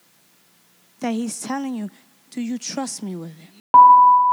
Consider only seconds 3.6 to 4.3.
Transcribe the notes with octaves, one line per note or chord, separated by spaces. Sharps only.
B5